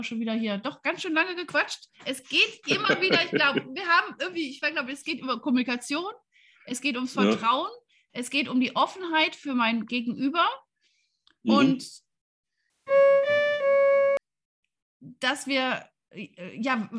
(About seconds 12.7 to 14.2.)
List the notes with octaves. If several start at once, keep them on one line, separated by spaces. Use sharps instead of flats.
C#5
D5
C#5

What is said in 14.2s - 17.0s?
dass wir ja,